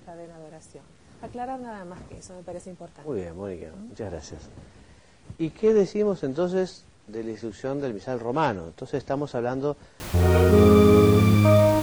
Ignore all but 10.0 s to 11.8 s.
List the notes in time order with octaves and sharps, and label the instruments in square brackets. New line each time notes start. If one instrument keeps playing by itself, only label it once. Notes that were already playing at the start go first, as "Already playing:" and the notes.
[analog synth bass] F2 [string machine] F#4 A#4 D#5
[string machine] G#2 D6 [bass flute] G#3
[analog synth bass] D#4 [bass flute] D#5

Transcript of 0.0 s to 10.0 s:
cadena de oración. Aclarar nada más que eso me parece importante. Muy bien, Mónica, muchas gracias. ¿Y qué decimos entonces de la instrucción del misal romano? Entonces estamos hablando